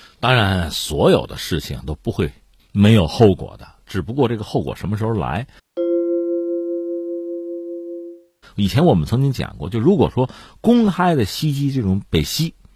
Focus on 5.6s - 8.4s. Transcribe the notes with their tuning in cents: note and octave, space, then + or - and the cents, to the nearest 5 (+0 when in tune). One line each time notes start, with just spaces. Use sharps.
F4 -40 C5 +0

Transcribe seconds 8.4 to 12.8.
以前我们曾经讲过，就如果说公开的袭击这种北溪